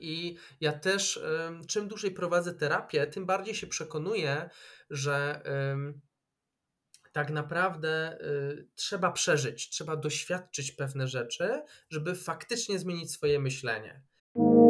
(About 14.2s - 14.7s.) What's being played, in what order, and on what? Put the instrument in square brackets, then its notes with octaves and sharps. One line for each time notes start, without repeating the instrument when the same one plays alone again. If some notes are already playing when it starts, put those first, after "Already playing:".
[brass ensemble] G#2 D#3 A#3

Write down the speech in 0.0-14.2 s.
I ja też, czym dłużej prowadzę terapię, tym bardziej się przekonuję, że tak naprawdę y, trzeba przeżyć, trzeba doświadczyć pewne rzeczy, żeby faktycznie zmienić swoje myślenie.